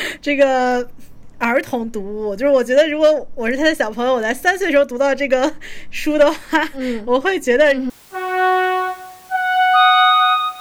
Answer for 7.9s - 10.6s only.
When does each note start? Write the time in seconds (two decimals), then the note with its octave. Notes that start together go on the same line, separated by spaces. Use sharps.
8.14 F#4
9.32 F#5
9.74 D#6